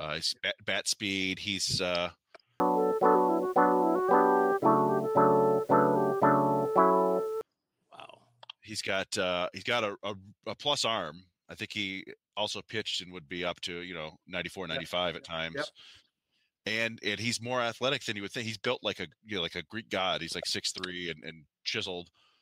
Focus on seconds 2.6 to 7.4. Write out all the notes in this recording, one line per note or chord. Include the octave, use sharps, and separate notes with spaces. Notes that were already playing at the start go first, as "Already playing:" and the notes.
Already playing: F#3 B3 D4
A4
F#3 B3 D4 A4
F#4
E4
F#4
F#3 B3 D4 F#4
F#4
E4
F#4
F#3 B3 D4 G4
C#3 F#3 A3 D4 E4
F#4
G4
A4
C#3 F#3 A3 D4
C#3 F#3 A3 D4 B4
G4
C#3 F#3 A3 D4 A4
F#3 C#4 E4